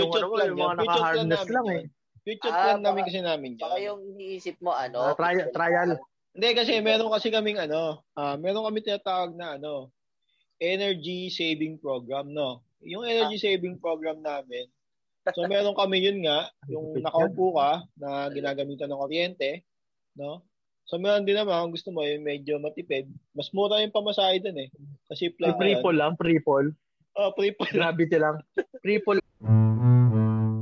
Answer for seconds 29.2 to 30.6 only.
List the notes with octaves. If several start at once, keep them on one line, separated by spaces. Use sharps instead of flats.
A2
B2
A2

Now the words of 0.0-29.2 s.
yung ano, plan yung mga naka-harness lang eh. Future Ah, plan namin baka- kasi namin yan. Baka yung iniisip mo, ano? Ah, trial, trial. Hindi kasi meron kasi kaming ano, ah meron kami tinatawag na ano, energy saving program, no. Yung energy Ah. saving program namin. So meron kami yun nga, yung nakaupo ka na ginagamitan ng kuryente, no. So meron din naman kung gusto mo yung medyo matipid, mas mura yung pamasahe dun eh. Kasi plan pre-pull lang, pre-pull. Oh, pre-pull. Gravity lang. Pre-pull